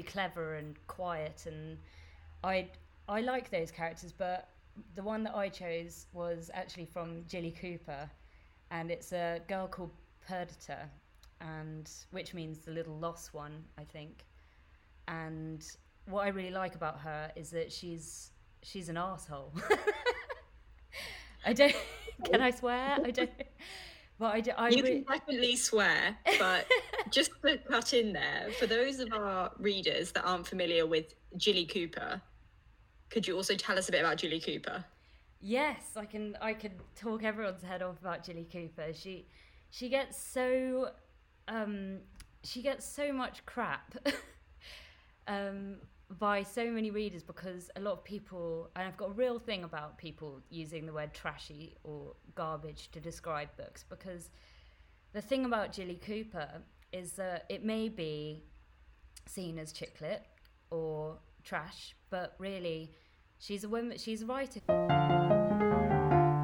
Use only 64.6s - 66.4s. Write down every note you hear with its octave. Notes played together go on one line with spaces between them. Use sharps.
F3 D#5
D3 F5
F3 F5
G#3 D#5
G#3
G#4
D#2
D3 G4
D3 F4